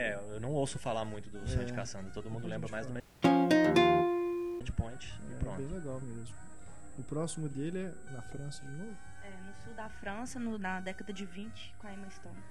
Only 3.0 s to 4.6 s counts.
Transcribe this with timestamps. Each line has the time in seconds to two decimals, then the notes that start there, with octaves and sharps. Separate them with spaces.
3.24 F3 C#4
3.51 D#4
3.64 D#2
3.76 F4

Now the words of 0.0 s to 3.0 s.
É, eu não ouço falar muito do Sonho É. de Cassandra. Todo mundo Muita lembra mais do fala.